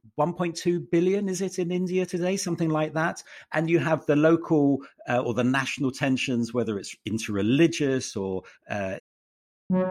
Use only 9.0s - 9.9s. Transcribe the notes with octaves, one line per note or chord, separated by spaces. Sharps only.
F#3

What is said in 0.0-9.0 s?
1.2 billion is it in India today, something like that. And you have the local uh, or the national tensions, whether it's interreligious or uh,